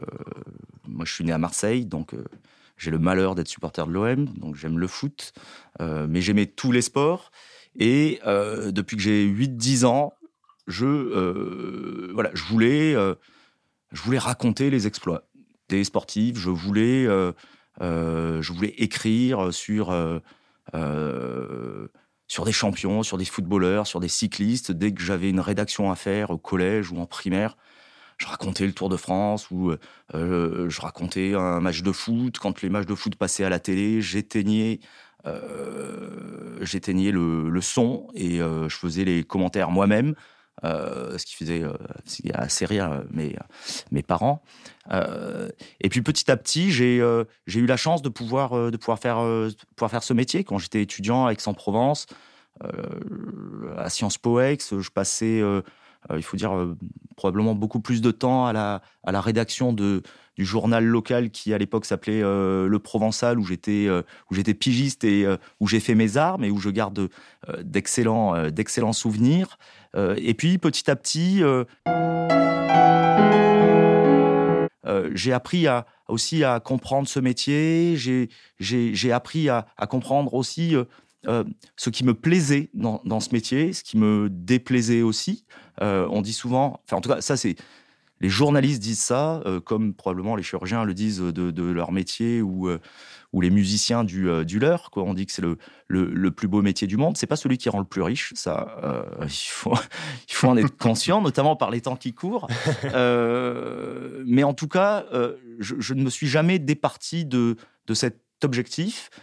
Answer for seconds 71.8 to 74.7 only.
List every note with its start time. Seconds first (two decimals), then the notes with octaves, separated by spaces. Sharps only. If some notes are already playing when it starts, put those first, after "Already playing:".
71.86 E3 F5
72.30 C#4 E5
72.69 G5
72.74 E3 F#5
73.03 G5
73.17 G#3
73.32 G#5
73.61 E3
74.04 C#4
74.49 E3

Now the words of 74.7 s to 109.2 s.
euh, j'ai appris à, aussi à comprendre ce métier. J'ai appris à, à, comprendre aussi ce qui me plaisait dans, dans, ce métier, ce qui me déplaisait aussi. on dit souvent, enfin en tout cas ça c'est les journalistes disent ça, comme probablement les chirurgiens le disent de, de leur métier ou ou les musiciens du, euh, du leur. Quoi. On dit que c'est le, le, plus beau métier du monde. C'est pas celui qui rend le plus riche. Ça, euh, il, faut, il faut en être conscient, notamment par les temps qui courent. Euh, mais en tout cas, je, je, ne me suis jamais départi de, de cet objectif.